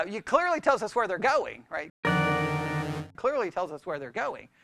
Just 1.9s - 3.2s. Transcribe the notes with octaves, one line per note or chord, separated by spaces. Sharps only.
F2 D3 D#3 A#4 D5 F#5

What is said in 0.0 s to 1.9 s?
It clearly tells us where they're going, right?